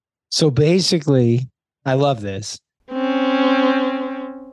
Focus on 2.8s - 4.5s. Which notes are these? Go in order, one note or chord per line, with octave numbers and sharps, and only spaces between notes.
C4 C#4